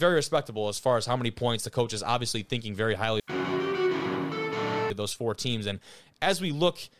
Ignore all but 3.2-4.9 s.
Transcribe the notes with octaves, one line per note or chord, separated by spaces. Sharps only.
D#3 F#3 A#3 C#4 F#4
F#4
G4
F#4
D#3 F#3 A#3 C#4 E4
A4
A#2 F#3 A3 D4 A4